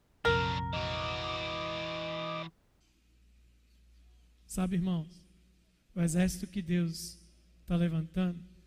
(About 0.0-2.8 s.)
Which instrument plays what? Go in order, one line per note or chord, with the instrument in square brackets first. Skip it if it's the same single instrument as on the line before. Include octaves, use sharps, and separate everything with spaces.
[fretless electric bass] A#1 F2 C3 [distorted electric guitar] F#3 D4 [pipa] A#4
[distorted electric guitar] E3 F#4 [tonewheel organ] D#5 D6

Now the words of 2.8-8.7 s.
Sabe, irmãos, o exército que Deus está levantando,